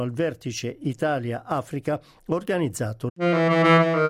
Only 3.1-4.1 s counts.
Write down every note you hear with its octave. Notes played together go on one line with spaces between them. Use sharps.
F3
E3
E3
E3
E3
D#3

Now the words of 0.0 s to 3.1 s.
al vertice Italia-Africa organizzato